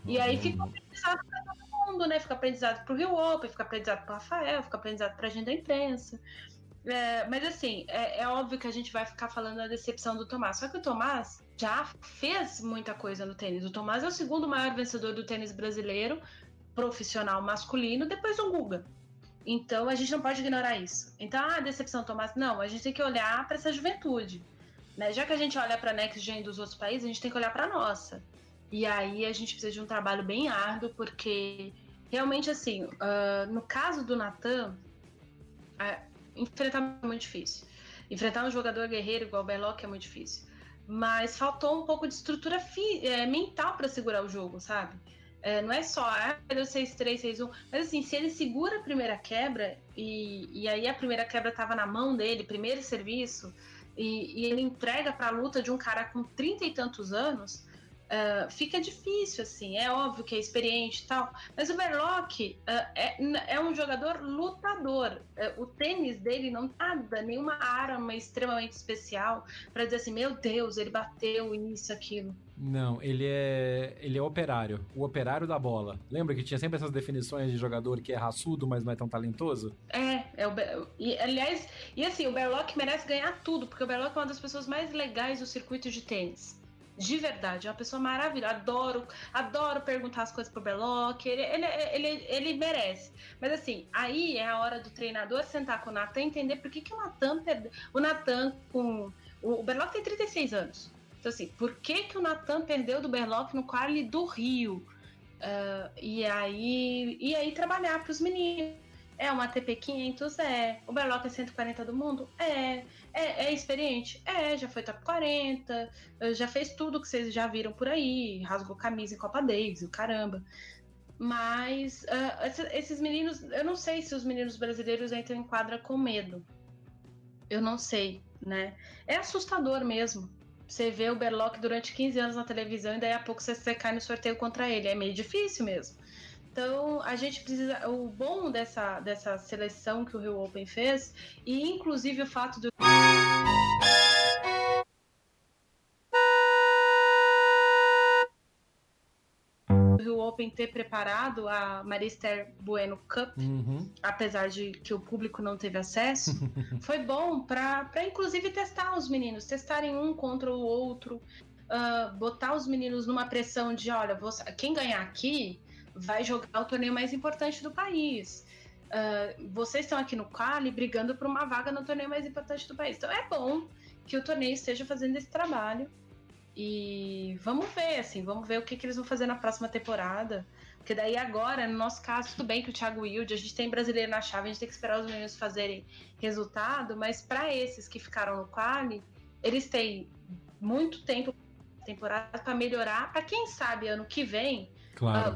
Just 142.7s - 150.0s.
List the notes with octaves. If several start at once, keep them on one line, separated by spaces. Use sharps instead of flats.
C3 F#4 A#5 D#6 G#6 C#7
G#1 A#5 B5
B4 D#5 F5 G#5 G#6 A6
F#4 B4
B4 A#5
G2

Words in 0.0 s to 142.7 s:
E aí fica aprendizado pra todo mundo, né? Fica aprendizado pro Rio Open, fica aprendizado pro Rafael, fica aprendizado pra gente da imprensa. É, mas assim, é, é, óbvio que a gente vai ficar falando da decepção do Tomás. Só que o Tomás já fez muita coisa no tênis. O Tomás é o segundo maior vencedor do tênis brasileiro, profissional masculino, depois do Guga. Então a gente não pode ignorar isso. Então, a ah, decepção do Tomás, não, a gente tem que olhar para essa juventude. Né? Já que a gente olha para a Next Gen dos outros países, a gente tem que olhar para a nossa. E aí a gente precisa de um trabalho bem árduo, porque realmente, assim, uh, no caso do Natan, uh, enfrentar é muito difícil. Enfrentar um jogador guerreiro igual o Belloc é muito difícil. Mas faltou um pouco de estrutura é, mental para segurar o jogo, sabe? É, não é só, ah, deu 6-3, 6-1. Mas assim, se ele segura a primeira quebra, e, e aí a primeira quebra estava na mão dele, primeiro serviço, e, e ele entrega para a luta de um cara com trinta e tantos anos, uh, fica difícil, assim. É óbvio que é experiente e tal, mas o Berlock uh, é, é um jogador lutador. Uh, o tênis dele não nada, nenhuma arma extremamente especial para dizer assim, meu Deus, ele bateu isso, aquilo. Não, ele é ele é operário, o operário da bola. Lembra que tinha sempre essas definições de jogador que é raçudo, mas não é tão talentoso? É, é o e, aliás, e assim, o Berlock merece ganhar tudo, porque o Berlock é uma das pessoas mais legais do circuito de tênis. De verdade, é uma pessoa maravilhosa. Adoro, adoro perguntar as coisas pro Berlock. Ele, ele, ele, ele merece. Mas assim, aí é a hora do treinador sentar com o Natan e entender por que, que o Natan perdeu. O Natan com. O Berlock tem 36 anos. Então, assim, por que, que o Natan perdeu do Berlock no quali do Rio? Uh, e aí e aí trabalhar para os meninos é uma ATP 500? É. O Berlock é 140 do mundo? É. é. É experiente? É, já foi top 40, já fez tudo que vocês já viram por aí, rasgou camisa em Copa Davis, o caramba. Mas uh, esses meninos, eu não sei se os meninos brasileiros entram em quadra com medo. Eu não sei, né? É assustador mesmo. Você vê o Berlock durante 15 anos na televisão e daí a pouco você, você cai no sorteio contra ele. É meio difícil mesmo. Então, a gente precisa. O bom dessa, dessa seleção que o Rio Open fez, e inclusive o fato do